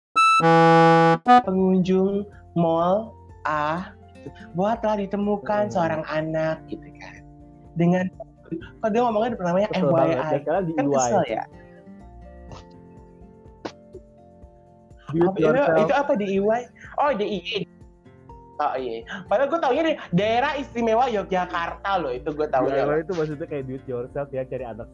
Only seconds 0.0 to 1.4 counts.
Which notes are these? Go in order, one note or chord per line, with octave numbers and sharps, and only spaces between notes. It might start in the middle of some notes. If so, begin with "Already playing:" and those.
E6
E3
B3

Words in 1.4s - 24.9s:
pengunjung mall A bahwa telah ditemukan Hmm. seorang anak gitu kan dengan kalau dia ngomongnya namanya FYI kan EY. kesel ya Apa- itu, itu apa di EY oh di IY Oh iya, padahal gue taunya di daerah istimewa Yogyakarta loh, itu gue Ya, taunya. emang itu maksudnya kayak do it yourself ya cari anak